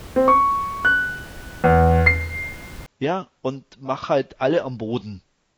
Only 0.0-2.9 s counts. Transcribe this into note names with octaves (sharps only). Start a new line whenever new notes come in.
C4
C#6
F#6
E2
C7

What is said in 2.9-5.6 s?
Ja, und mach halt alle am Boden